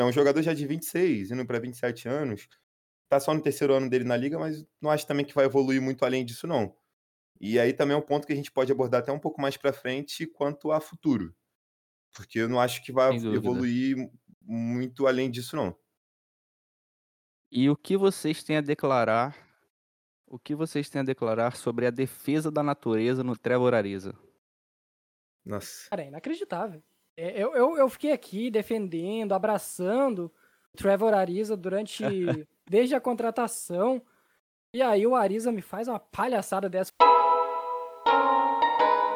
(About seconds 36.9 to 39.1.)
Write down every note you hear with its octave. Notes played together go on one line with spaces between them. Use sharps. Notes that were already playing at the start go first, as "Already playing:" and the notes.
G#4 B4 E5 B5
C4 C#4 A#4
A#5
G#3 B4